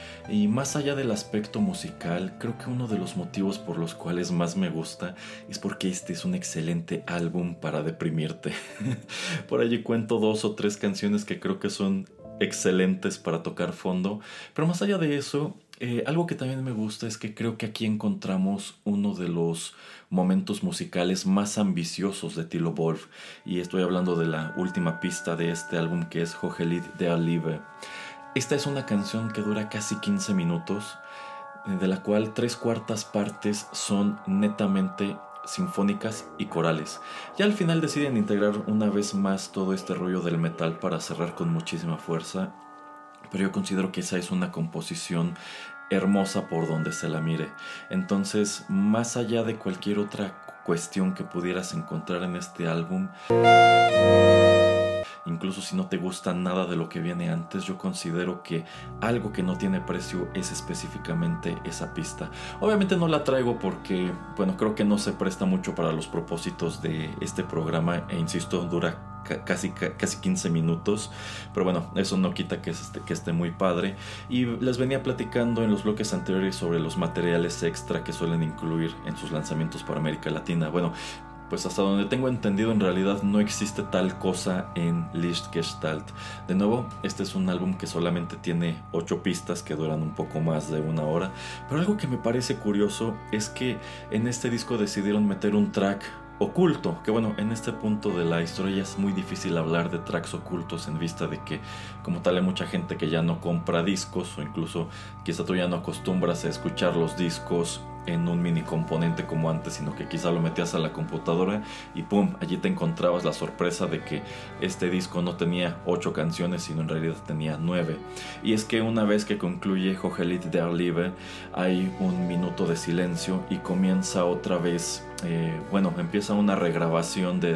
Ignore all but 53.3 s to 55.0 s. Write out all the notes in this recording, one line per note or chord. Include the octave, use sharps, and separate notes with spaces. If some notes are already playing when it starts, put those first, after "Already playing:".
Already playing: A#2 F3 A#3
F5
G2 F3 A#3 D#5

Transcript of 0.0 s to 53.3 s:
y más allá del aspecto musical, creo que uno de los motivos por los cuales más me gusta es porque este es un excelente álbum para deprimirte. por allí cuento dos o tres canciones que creo que son excelentes para tocar fondo, pero más allá de eso, Eh, algo que también me gusta es que creo que aquí encontramos uno de los momentos musicales más ambiciosos de Tilo Wolf y estoy hablando de la última pista de este álbum que es Hohelit de Alive. Esta es una canción que dura casi 15 minutos, de la cual tres cuartas partes son netamente sinfónicas y corales. Ya al final deciden integrar una vez más todo este rollo del metal para cerrar con muchísima fuerza, pero yo considero que esa es una composición hermosa por donde se la mire. Entonces, más allá de cualquier otra cuestión que pudieras encontrar en este álbum,